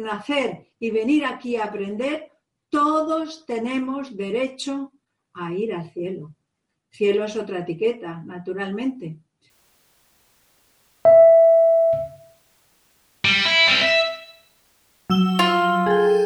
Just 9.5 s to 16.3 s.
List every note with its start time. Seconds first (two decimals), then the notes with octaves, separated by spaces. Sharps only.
11.05 E5
13.25 G3
13.45 E4
13.68 G3 C4
13.81 E5
15.10 F#3 E6 G7
15.39 F4
15.86 G#4 A4 G5